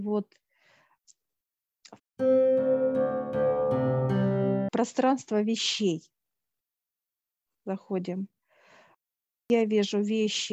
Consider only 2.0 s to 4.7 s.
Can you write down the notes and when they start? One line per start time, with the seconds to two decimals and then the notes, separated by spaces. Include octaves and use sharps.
2.19 C4
2.57 D2
2.95 D2
3.33 D2
3.71 C3
4.09 G3